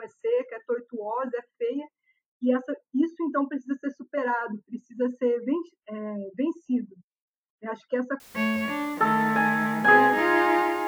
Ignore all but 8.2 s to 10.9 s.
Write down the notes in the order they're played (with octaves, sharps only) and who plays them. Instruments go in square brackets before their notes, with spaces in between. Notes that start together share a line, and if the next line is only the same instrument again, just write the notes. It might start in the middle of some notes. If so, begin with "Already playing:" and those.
[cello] A3 C#5
D4
[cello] D#3 A3 [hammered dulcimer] A4
[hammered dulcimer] G#5
[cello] B2 C4 [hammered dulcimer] G#4 G#5
[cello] D#4 F4